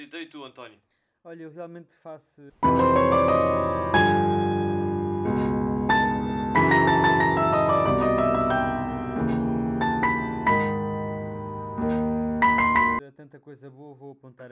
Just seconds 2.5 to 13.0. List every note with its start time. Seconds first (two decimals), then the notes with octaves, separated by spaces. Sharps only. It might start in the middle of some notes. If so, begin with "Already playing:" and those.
2.63 F2 C3 E3 B4 B5
2.79 C5 C6
2.95 C#5 C#6
3.12 D5 D6
3.28 D#5 D#6
3.94 G2 D3 F3 G#5 G#6
5.25 C#2 B2
5.89 A5 A6
6.55 F#2 C#3 E3 B5 B6
6.71 A#5 A#6
6.87 A5 A6
7.04 A5 A6
7.20 A#5 A#6
7.37 E5 E6
7.53 D#5 D#6
7.69 D5 D6
7.85 C2 B2 D5 D6
8.01 D#5 D#6
8.18 E5 E6
8.34 E5 E6
8.50 G5 G6
9.16 D#2 C#3 E3
9.81 A5 A6
10.03 B5 B6
10.46 G#2 D#3 B5 B6
11.77 D#2 D#3
12.42 B5 B6
12.58 C6 C7
12.75 B5 B6